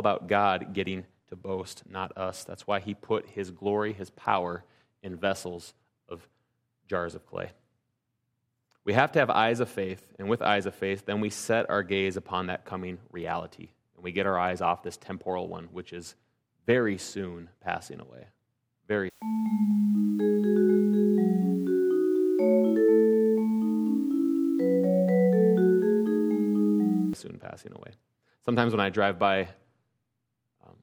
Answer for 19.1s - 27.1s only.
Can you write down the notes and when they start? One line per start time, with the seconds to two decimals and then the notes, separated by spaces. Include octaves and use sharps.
19.22 A3
19.46 G#3
19.71 G#3
19.95 D#4
20.19 G#3 G#4
20.44 F#4 G#4
20.56 F#4
20.69 G#3
20.93 F#4 G#4
21.18 F#3
21.42 C#4
21.67 F#4
21.91 D#4
22.16 F#4
22.39 A3 C#5
22.64 E4
22.76 A4
22.88 A3
23.12 A3
23.38 A3
23.62 D#4
23.87 C#4
24.11 E4
24.35 C#4
24.59 F#3 B4
24.84 F#3 C#5
25.08 F#3 B4
25.33 A3 A4
25.57 F#4
25.82 A3 G#4
26.06 D#4 G#4
26.31 G#3
26.55 D#4
26.80 F#3